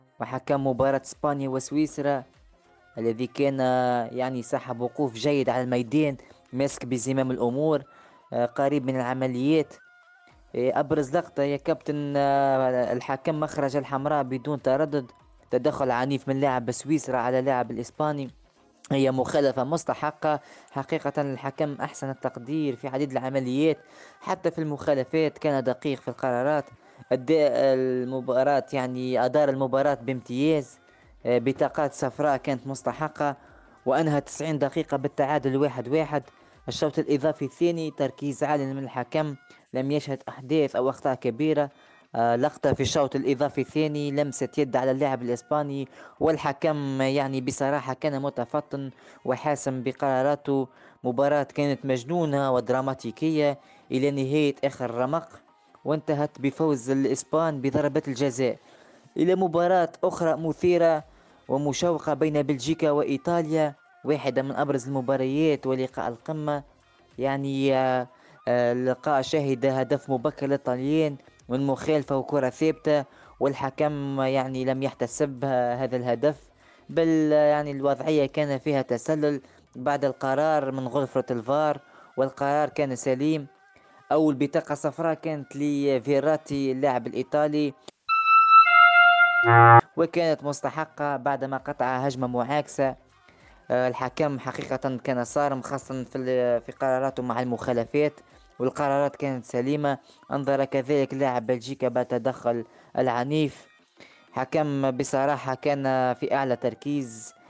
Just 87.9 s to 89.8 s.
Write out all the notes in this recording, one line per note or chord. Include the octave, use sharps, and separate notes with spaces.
E6
F5
A#2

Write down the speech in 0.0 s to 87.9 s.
وحكم مباراة إسبانيا وسويسرا الذي كان يعني صاحب وقوف جيد على الميدان. ماسك بزمام الأمور قريب من العمليات. أبرز لقطة يا كابتن الحكم مخرج الحمراء بدون تردد. تدخل عنيف من لاعب سويسرا على لاعب الإسباني. هي مخالفة مستحقة. حقيقة الحكم أحسن التقدير في عديد العمليات. حتى في المخالفات كان دقيق في القرارات. أداء المباراة يعني أدار المباراة بامتياز. بطاقات صفراء كانت مستحقة. وأنهى 90 دقيقة بالتعادل واحد واحد. الشوط الإضافي الثاني تركيز عالي من الحكم. لم يشهد أحداث أو أخطاء كبيرة. آه لقطة في الشوط الإضافي الثاني لمسة يد على اللاعب الإسباني والحكم يعني بصراحة كان متفطن وحاسم بقراراته. مباراة كانت مجنونة ودراماتيكية إلى نهاية آخر رمق وانتهت بفوز الإسبان بضربة الجزاء. إلى مباراة أخرى مثيرة ومشوقة بين بلجيكا وإيطاليا واحدة من أبرز المباريات ولقاء القمة. يعني آه اللقاء شهد هدف مبكر للطليان والمخالفة وكرة ثابتة والحكم يعني لم يحتسب هذا الهدف بل يعني الوضعية كان فيها تسلل بعد القرار من غرفة الفار والقرار كان سليم. أول بطاقة صفراء كانت لفيراتي اللاعب الإيطالي